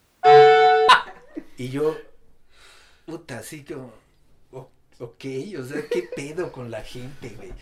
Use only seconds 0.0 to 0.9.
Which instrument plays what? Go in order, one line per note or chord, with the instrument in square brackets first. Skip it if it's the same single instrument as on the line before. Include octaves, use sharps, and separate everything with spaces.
[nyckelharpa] A4 [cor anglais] F#5